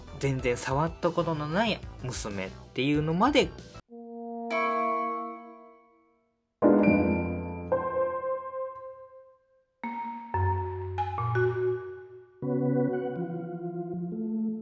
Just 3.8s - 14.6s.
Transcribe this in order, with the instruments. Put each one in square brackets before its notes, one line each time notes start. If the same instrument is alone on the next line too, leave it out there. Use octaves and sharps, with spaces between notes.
[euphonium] A#3
[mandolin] E4 C#6
[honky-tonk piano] G#3 A#3 B3 D4 D#4 F4
F2 D7
C5
[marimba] A#3
F#2
G#5
A#2
F#4
[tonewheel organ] C#3 B3 C#4 F#4 B4
F#5
E3 F3 F4
A3